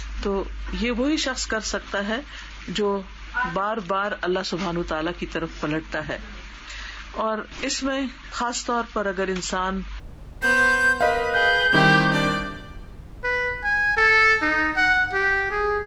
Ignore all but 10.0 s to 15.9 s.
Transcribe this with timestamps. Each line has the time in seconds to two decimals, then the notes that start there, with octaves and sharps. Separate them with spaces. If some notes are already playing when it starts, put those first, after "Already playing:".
10.42 B3 C5 G6
11.01 A#4 B4 D#5 F5 B5
11.33 G#4 G6
11.73 D#3 G3 C4 E4 G4 D6
12.12 D4 D5
13.24 B4
13.64 G#5
13.97 A4
14.42 D#4
14.77 F#5
15.13 G4
15.51 G#4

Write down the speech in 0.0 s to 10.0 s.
تو یہ وہی شخص کر سکتا ہے جو بار بار اللہ سبحان تعالی کی طرف پلٹتا ہے۔ اور اس میں خاص طور پر اگر انسان